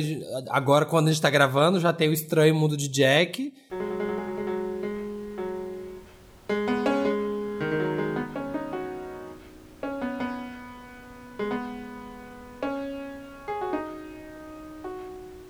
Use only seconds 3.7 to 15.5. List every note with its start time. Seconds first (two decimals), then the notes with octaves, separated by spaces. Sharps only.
3.71 F#3
3.80 G#3
3.90 F#3
4.00 G#3
4.09 F#3
4.18 G#3
4.27 F#3
4.37 G#3
4.47 F#3
4.83 G#3
5.38 F#3
6.49 G#3
6.68 B3
6.86 C#4
7.05 G#3
7.60 D#3
7.71 D#3
7.80 F#3
7.98 G#3
8.16 B3
8.36 C#4
8.54 D#4
8.73 F#4
9.83 C#4
10.02 B3
10.20 B3
11.39 G#3
11.51 B3
12.63 C#4
13.48 G#4
13.61 F#4
13.73 D#4
14.84 F#4